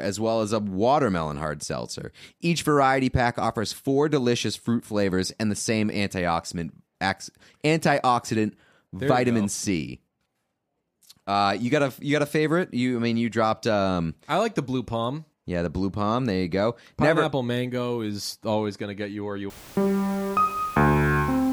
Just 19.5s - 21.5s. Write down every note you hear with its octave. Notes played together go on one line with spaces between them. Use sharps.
G3
D#6
D2
C4